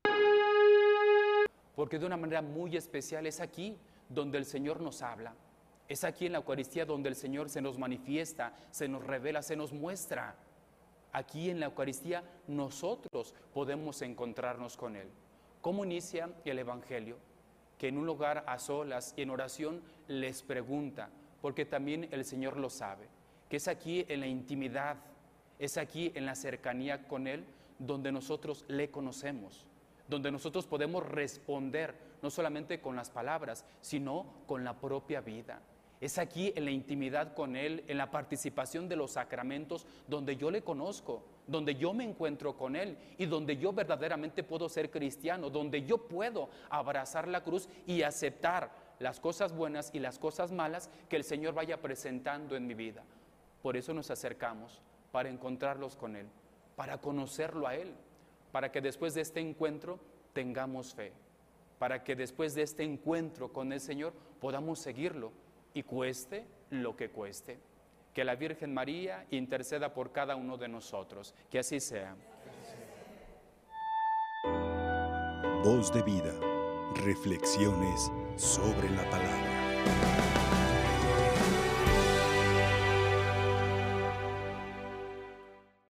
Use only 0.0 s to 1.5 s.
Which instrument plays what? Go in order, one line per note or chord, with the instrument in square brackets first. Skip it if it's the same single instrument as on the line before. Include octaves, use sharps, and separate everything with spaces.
[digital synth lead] G#4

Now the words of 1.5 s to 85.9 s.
porque de una manera muy especial es aquí donde el Señor nos habla, es aquí en la Eucaristía donde el Señor se nos manifiesta, se nos revela, se nos muestra. Aquí en la Eucaristía nosotros podemos encontrarnos con Él. ¿Cómo inicia el Evangelio? Que en un lugar a solas y en oración les pregunta, porque también el Señor lo sabe, que es aquí en la intimidad, Es aquí en la cercanía con Él donde nosotros le conocemos, donde nosotros podemos responder no solamente con las palabras, sino con la propia vida. Es aquí en la intimidad con Él, en la participación de los sacramentos, donde yo le conozco, donde yo me encuentro con Él y donde yo verdaderamente puedo ser cristiano, donde yo puedo abrazar la cruz y aceptar las cosas buenas y las cosas malas que el Señor vaya presentando en mi vida. Por eso nos acercamos, para encontrarlos con Él, para conocerlo a Él, para que después de este encuentro tengamos fe, para que después de este encuentro con el Señor podamos seguirlo y cueste lo que cueste. Que la Virgen María interceda por cada uno de nosotros. Que así sea. Voz de vida. Reflexiones sobre la palabra.